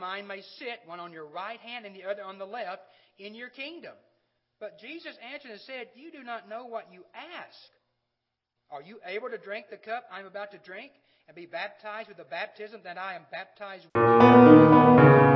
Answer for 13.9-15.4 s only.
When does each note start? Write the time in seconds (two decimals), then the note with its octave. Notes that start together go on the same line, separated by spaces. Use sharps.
13.95 A#2
14.20 B3
14.46 D#3
14.72 B3
14.98 C#3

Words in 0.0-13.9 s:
mine may sit, one on your right hand and the other on the left, in your kingdom. But Jesus answered and said, You do not know what you ask. Are you able to drink the cup I am about to drink and be baptized with the baptism that I am baptized